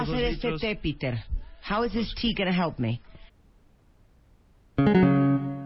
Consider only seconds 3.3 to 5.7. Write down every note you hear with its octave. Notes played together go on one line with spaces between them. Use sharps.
C#3
G#3
F#3
C#3